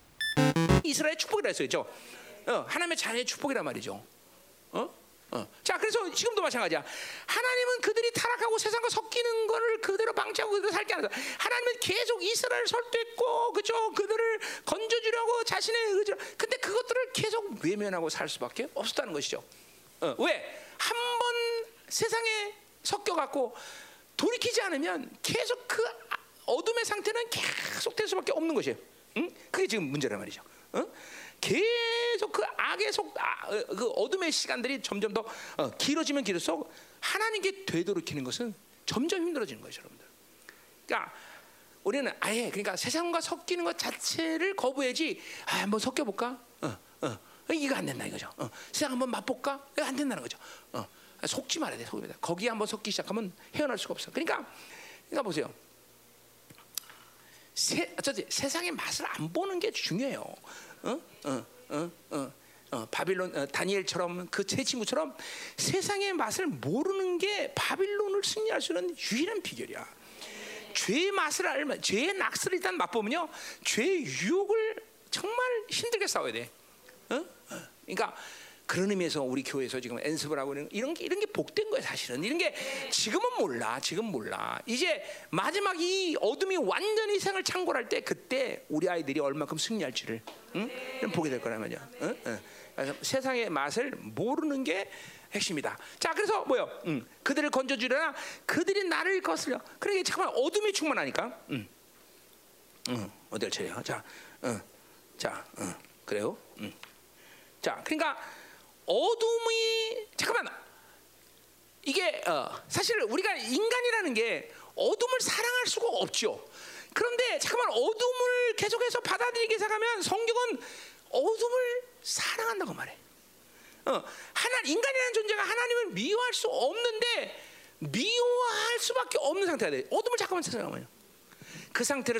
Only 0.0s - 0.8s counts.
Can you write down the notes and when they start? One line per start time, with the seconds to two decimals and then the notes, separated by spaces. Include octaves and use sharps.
0.21 A6
0.37 D3 C4
0.56 E3
0.69 C#2 C#3 F#3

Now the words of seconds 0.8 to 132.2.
이스라엘의 축복이라 했어요, 그렇죠? 어, 하나님의 자녀의 축복이란 말이죠. 어? 어. 자, 그래서 지금도 마찬가지야. 하나님은 그들이 타락하고 세상과 섞이는 것을 그대로 방치하고 그대로 살게 하는 하나님은 계속 이스라엘을 설득했고, 그죠? 그들을 건져주려고 자신의 의지. 근데 그것들을 계속 외면하고 살 수밖에 없었다는 것이죠. 어. 왜? 한번 세상에 섞여갖고 돌이키지 않으면 계속 그 어둠의 상태는 계속 될 수밖에 없는 것이에요. 응? 그게 지금 문제란 말이죠. 어? 계속 그 악의 속, 아, 어, 그 어둠의 시간들이 점점 더 어, 길어지면 길어서 하나님께 되도록이는 것은 점점 힘들어지는 거예요, 여러분들. 그러니까 우리는 아예 그러니까 세상과 섞이는 것 자체를 거부해지. 아, 한번 섞여 볼까? 어, 어, 이거 안 된다 이거죠. 어, 세상 한번 맛볼까? 이거 안 된다는 거죠. 어, 속지 말아야 돼, 속입니다. 거기 한번 섞기 시작하면 헤어날 수가 없어. 그러니까, 그러니까 보세요. 세, 어쩌지 세상의 맛을 안 보는 게 중요해요. 어? 어, 어, 어, 어, 바빌론 어, 다니엘처럼 그세 친구처럼 세상의 맛을 모르는 게 바빌론을 승리할 수 있는 유일한 비결이야. 죄의 맛을 알면 죄의 낙스를 일단 맛보면요, 죄의 유혹을 정말 힘들게 싸워야 돼. 어? 어. 그러니까 그런 의미에서 우리 교회에서 지금 연습을 하고 있는 이런 게 이런 게 복된 거야 사실은 이런 게 지금은 몰라 지금 몰라 이제 마지막 이 어둠이 완전히 생을 창궐할 때 그때 우리 아이들이 얼마큼 승리할지를 응? 보게 될 거란 말이야. 응? 응. 그래서 세상의 맛을 모르는 게 핵심이다. 자, 그래서 뭐요? 음, 그들을 건져주려나 그들이 나를 거슬려. 그러니까 잠깐만 어둠이 충만하니까. 음, 음, 어딜 차려? 자, 음, 자, 음, 그래요. 음. 자, 그러니까 어둠이 잠깐만 이게 어, 사실 우리가 인간이라는 게 어둠을 사랑할 수가 없죠. 그런데 잠깐만 어둠을 계속해서 받아들이게 생각하면 성경은 어둠을 사랑한다고 말해. 어, 하나 인간이라는 존재가 하나님을 미워할 수 없는데 미워할 수밖에 없는 상태가 돼. 어둠을 잠깐만 생각하면 그 상태를